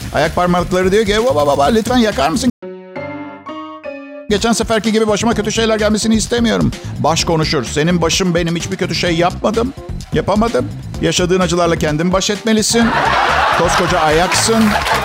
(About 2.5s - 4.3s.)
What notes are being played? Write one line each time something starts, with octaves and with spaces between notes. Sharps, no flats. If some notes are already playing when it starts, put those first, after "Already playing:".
F#3
G2 D3 C#4 D4 C7
D#4 C#6
C#4 D5 D#7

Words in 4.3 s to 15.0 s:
Geçen seferki gibi başıma kötü şeyler gelmesini istemiyorum. Baş konuşur. Senin başım benim hiçbir kötü şey yapmadım. Yapamadım. Yaşadığın acılarla kendin baş etmelisin. Koskoca ayaksın.